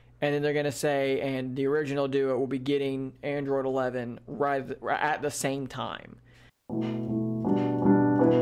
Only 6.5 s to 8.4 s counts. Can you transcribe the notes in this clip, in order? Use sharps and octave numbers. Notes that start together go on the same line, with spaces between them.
B2 A3 E4
B2 A3 E4
B2 G3 D4
B2 G3 D4
B2 B3 E4 B4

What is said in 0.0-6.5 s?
And then they're going to say, and the original Duo will be getting Android 11 right at the same time.